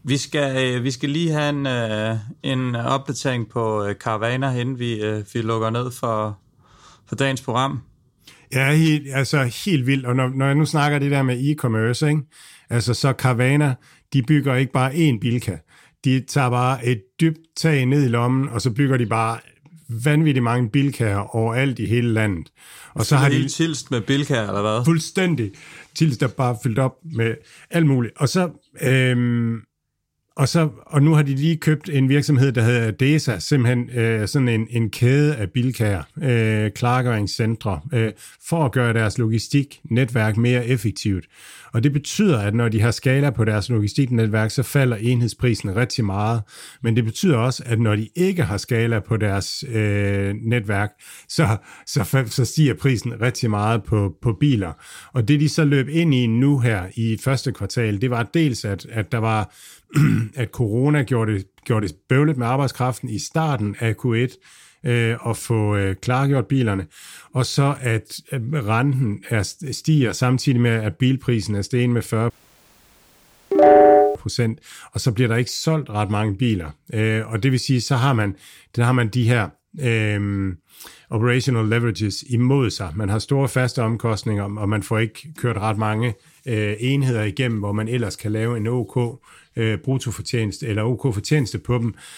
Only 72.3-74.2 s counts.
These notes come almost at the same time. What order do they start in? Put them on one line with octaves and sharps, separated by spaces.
G4 D#4 D5 F#5 G#4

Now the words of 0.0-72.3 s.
Vi skal, øh, vi skal lige have en, øh, en opdatering på øh, Caravana, inden vi, øh, vi lukker ned for, for dagens program. Ja, helt, altså helt vildt. Og når, når jeg nu snakker det der med e-commerce, ikke? altså så Caravana, de bygger ikke bare én bilka. De tager bare et dybt tag ned i lommen, og så bygger de bare vanvittigt mange bilkager overalt i hele landet. Og så har de tilst med bilkager, eller hvad? Fuldstændig. Tilst er bare fyldt op med alt muligt. Og så, øhm, og, så, og nu har de lige købt en virksomhed, der hedder DESA, simpelthen øh, sådan en, en kæde af bilkager, øh, klargøringscentre, øh, for at gøre deres logistiknetværk mere effektivt. Og det betyder, at når de har skala på deres logistiknetværk, så falder enhedsprisen rigtig meget. Men det betyder også, at når de ikke har skala på deres øh, netværk, så, så, så stiger prisen rigtig meget på, på biler. Og det de så løb ind i nu her i første kvartal, det var dels, at, at der var at corona gjorde det, gjorde det bøvlet med arbejdskraften i starten af Q1, øh, at få øh, klargjort bilerne, og så at, at renten er, stiger samtidig med, at bilprisen er steget med 40